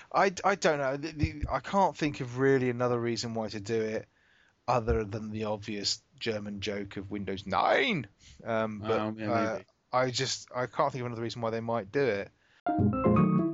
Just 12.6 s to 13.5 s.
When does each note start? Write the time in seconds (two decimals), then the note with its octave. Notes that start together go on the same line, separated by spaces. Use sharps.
12.66 D#4 F5
12.78 G2 B2 G#3
12.93 C2 C4 E6
13.04 F2 A#2 G#3 F4 C5 C6
13.16 D#3 F#3 A3 C#6 D#6
13.39 E4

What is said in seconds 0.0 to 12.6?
I, I don't know. The, the, I can't think of really another reason why to do it other than the obvious German joke of Windows 9. Um, but Um, yeah, uh. I just I can't think of another reason why they might do it.